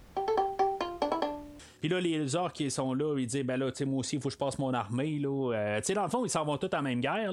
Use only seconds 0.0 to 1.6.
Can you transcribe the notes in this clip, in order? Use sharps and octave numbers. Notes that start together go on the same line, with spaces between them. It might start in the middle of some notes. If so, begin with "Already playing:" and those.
G4
A4
G4
G4
F4
D4
E4
D4